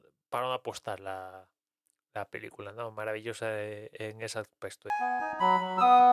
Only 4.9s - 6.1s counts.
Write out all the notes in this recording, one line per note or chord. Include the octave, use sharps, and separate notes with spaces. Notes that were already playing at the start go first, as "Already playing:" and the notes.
Already playing: G#5
B3
D#4
F#3 B5
F#3
E6
B3 D#6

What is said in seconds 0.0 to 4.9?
para apostar la, la película, ¿no? Maravillosa en ese aspecto.